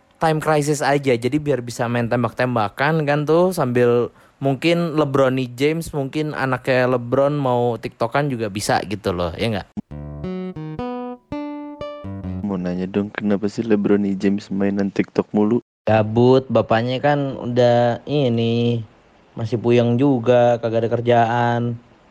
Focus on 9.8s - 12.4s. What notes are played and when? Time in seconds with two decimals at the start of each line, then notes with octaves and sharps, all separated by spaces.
9.91 D2
10.24 F#3
10.56 D#3
10.79 B3
11.32 D4
11.81 D5
12.04 G2
12.24 F#2